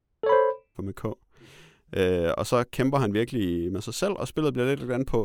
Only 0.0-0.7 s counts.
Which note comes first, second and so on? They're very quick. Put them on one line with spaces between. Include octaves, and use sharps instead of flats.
A4 C#5 B5 C5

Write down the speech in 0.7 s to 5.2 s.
for med K. Øh, og så kæmper han virkelig med sig selv, og spillet bliver lidt an på,